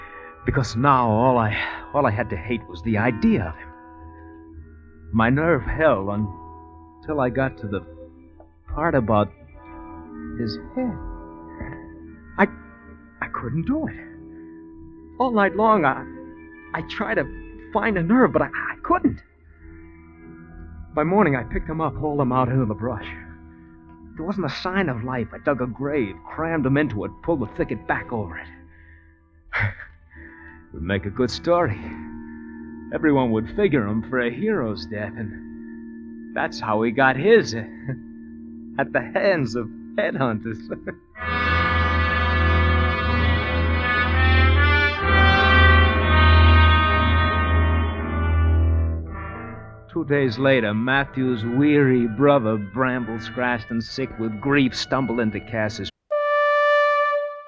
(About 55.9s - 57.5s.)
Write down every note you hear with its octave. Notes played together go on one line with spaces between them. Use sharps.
D5